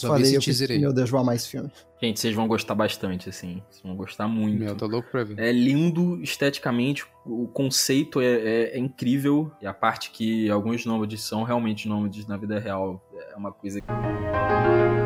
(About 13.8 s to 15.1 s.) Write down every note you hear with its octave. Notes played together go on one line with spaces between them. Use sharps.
A#2 G#3 G#4
G#2 D#4 D#5
F2
G#2 C4 C5
G#3 G#4
A#2
F4
G#3 G#4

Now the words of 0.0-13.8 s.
só falei, vi esse teaser aí. Meu Deus, vou amar esse filme. Gente, vocês vão gostar bastante, assim. Vocês vão gostar muito. Meu, tô louco pra ver. É lindo esteticamente, o conceito é, é, é incrível. E a parte que alguns nômades são realmente nômades na vida real é uma coisa